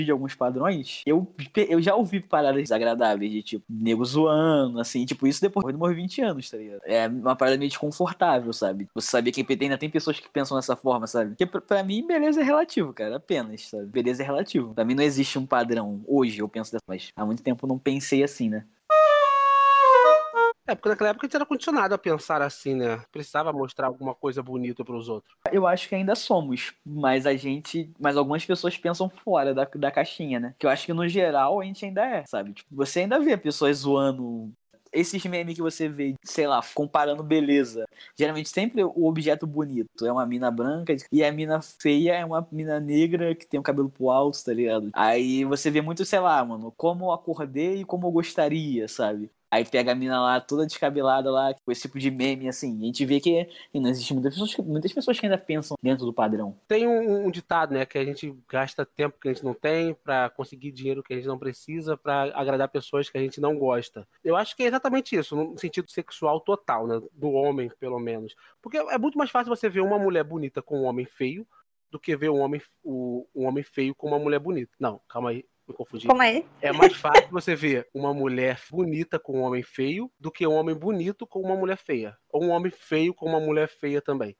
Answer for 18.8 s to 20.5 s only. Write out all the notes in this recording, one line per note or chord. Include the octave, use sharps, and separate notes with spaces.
D#5
D5
C#5
C5
B4
D#5
A#4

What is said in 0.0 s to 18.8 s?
de alguns padrões, eu, eu já ouvi paradas desagradáveis de tipo, nego zoando, assim, tipo, isso isso depois de morrer 20 anos, tá ligado? É uma parada meio desconfortável, sabe? Você sabia que ainda tem pessoas que pensam dessa forma, sabe? Porque pra, pra mim, beleza é relativo, cara. Apenas, sabe? Beleza é relativo. Pra mim não existe um padrão. Hoje eu penso dessa mas há muito tempo eu não pensei assim, né?